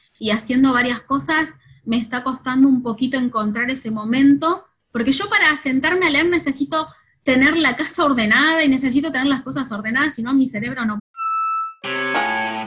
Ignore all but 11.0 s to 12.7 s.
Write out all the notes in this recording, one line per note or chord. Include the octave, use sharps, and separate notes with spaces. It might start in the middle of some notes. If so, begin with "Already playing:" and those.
E6
C3 C#5
A2 F4 F#4 G#4